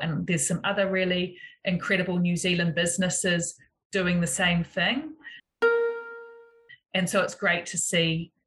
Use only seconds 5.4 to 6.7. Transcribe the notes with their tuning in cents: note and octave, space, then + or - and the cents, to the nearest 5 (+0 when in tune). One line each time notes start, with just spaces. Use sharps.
A#4 -5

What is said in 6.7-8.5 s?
And so it's great to see